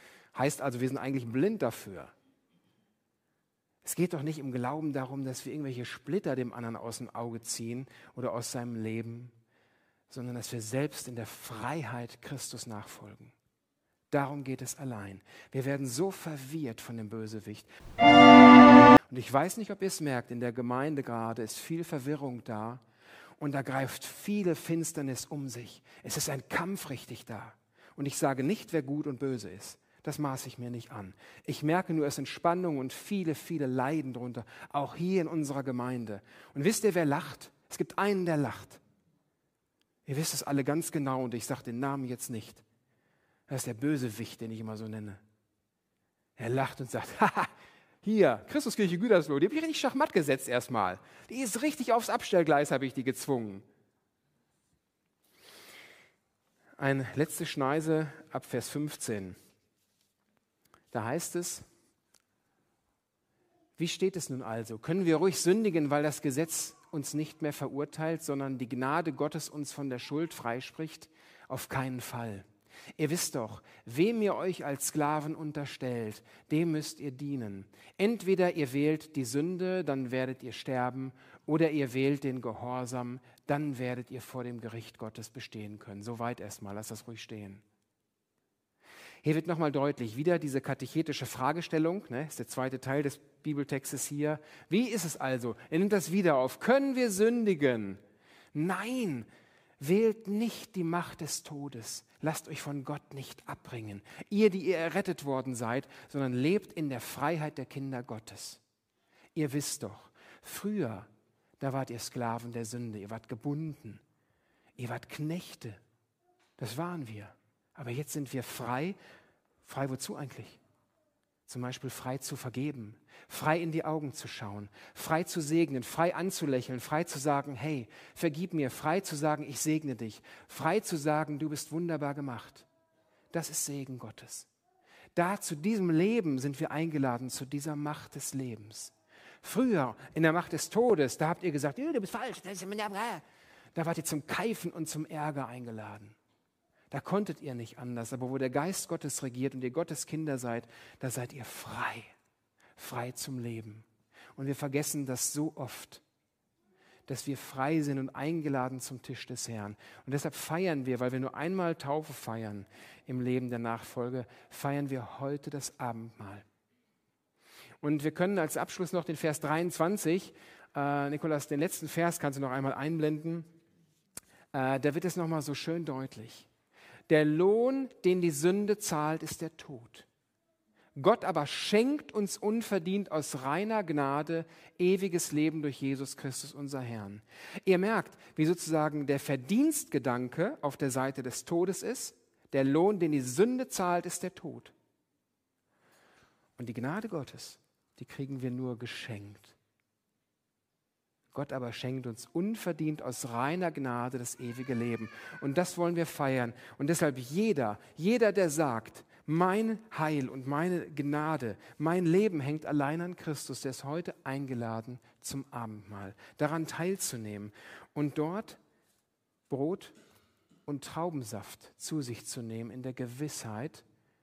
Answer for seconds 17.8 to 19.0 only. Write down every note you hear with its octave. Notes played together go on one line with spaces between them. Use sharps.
B2 B3 D4 F5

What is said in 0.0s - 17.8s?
Heißt also, wir sind eigentlich blind dafür. Es geht doch nicht im Glauben darum, dass wir irgendwelche Splitter dem anderen aus dem Auge ziehen oder aus seinem Leben, sondern dass wir selbst in der Freiheit Christus nachfolgen. Darum geht es allein. Wir werden so verwirrt von dem Bösewicht.